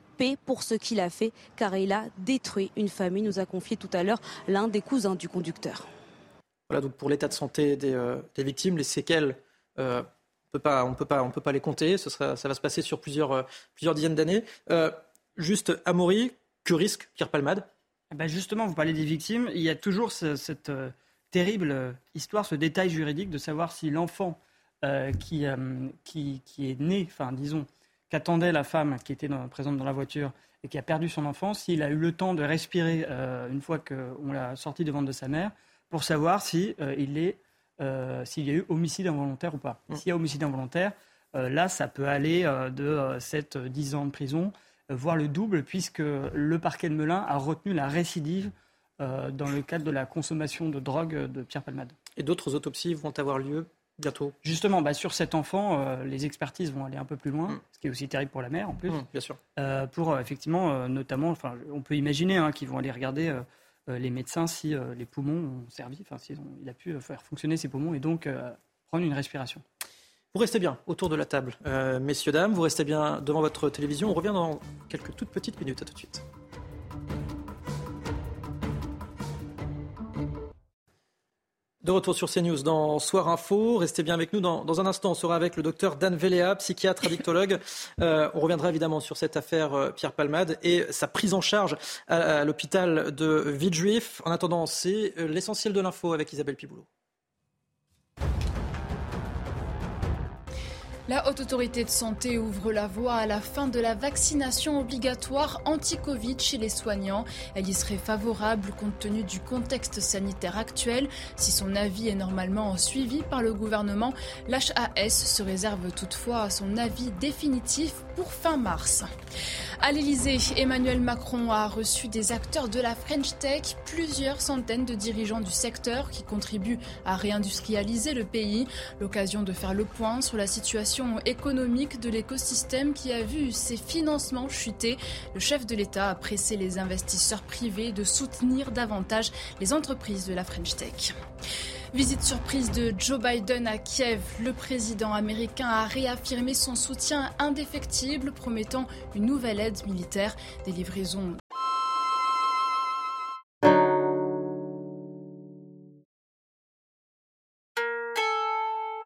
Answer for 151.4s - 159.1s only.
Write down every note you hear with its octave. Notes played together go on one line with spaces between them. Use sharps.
C6 E6
D3 F#3 D#4
A#3
A4 G#5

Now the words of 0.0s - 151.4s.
paix pour ce qu'il a fait, car il a détruit une famille, nous a confié tout à l'heure l'un des cousins du conducteur. Voilà donc pour l'état de santé des, euh, victimes, les séquelles, euh, on ne peut pas les compter, Ce sera, ça va se passer sur plusieurs, euh, plusieurs dizaines d'années. juste, Amaury, que risque Pierre Palmade? Eh ben Justement, vous parlez des victimes, il y a toujours cette terrible histoire, ce détail juridique de savoir si l'enfant qui, qui, qui, est né, enfin disons, qu'attendait la femme qui était présente dans la voiture et qui a perdu son enfant, s'il a eu le temps de respirer euh, une fois qu'on l'a sorti devant de sa mère, pour savoir si euh, il est, euh, s'il y a eu homicide involontaire ou pas. Mm. S'il y a homicide involontaire, là, ça peut aller de 7-10 ans de prison, voire le double, puisque le parquet de Melun a retenu la récidive dans le cadre de la consommation de drogue de Pierre Palmade. Et d'autres autopsies vont avoir lieu bientôt Justement, bah, sur cet enfant, euh, les expertises vont aller un peu plus loin, mm. ce qui est aussi terrible pour la mère en plus. Mm, bien sûr. Euh, pour euh, effectivement, notamment, enfin, on peut imaginer hein, qu'ils vont aller regarder les médecins si les poumons ont servi, enfin, si il a pu faire fonctionner ses poumons et donc prendre une respiration. Vous restez bien autour de la table, messieurs, dames, vous restez bien devant votre télévision. On revient dans quelques toutes petites minutes. À tout de suite. De retour sur CNews dans Soir Info. Restez bien avec nous. Dans, un instant, on sera avec le docteur Dan Véléa, psychiatre, addictologue. Euh, on reviendra évidemment sur cette affaire euh, Pierre Palmade et sa prise en charge à, l'hôpital de Villejuif. En attendant, c'est euh, l'essentiel de l'info avec Isabelle Piboulot. La Haute Autorité de Santé ouvre la voie à la fin de la vaccination obligatoire anti-Covid chez les soignants. Elle y serait favorable compte tenu du contexte sanitaire actuel. Si son avis est normalement suivi par le gouvernement, l'HAS se réserve toutefois son avis définitif pour fin mars. À l'Elysée, Emmanuel Macron a reçu des acteurs de la French Tech, plusieurs centaines de dirigeants du secteur qui contribuent à réindustrialiser le pays. L'occasion de faire le point sur la situation économique de l'écosystème qui a vu ses financements chuter. Le chef de l'État a pressé les investisseurs privés de soutenir davantage les entreprises de la French Tech. Visite surprise de Joe Biden à Kiev. Le président américain a réaffirmé son soutien indéfectible, promettant une nouvelle aide militaire, des livraisons